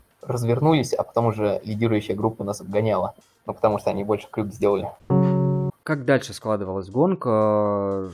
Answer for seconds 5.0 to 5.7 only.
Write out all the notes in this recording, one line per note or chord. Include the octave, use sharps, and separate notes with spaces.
C#3 F#3